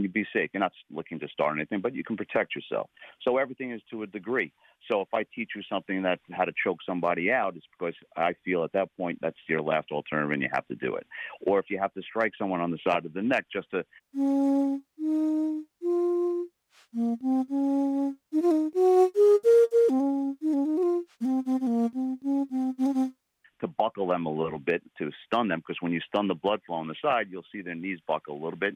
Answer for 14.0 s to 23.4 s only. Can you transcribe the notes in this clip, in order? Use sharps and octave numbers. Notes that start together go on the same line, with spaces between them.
C#4
D#4
F4
A#3
C4
C#4
D#4
F4
D#4
F#4
G#4
A#4
A#4
C4
C#4
D#4
C#4
D#4
F#4
F4
A#3
C4
C4
C4
A#3
C4
C#4
C4
C4
C#4
C4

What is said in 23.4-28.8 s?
to buckle them a little bit, to stun them, because when you stun the blood flow on the side, you'll see their knees buckle a little bit.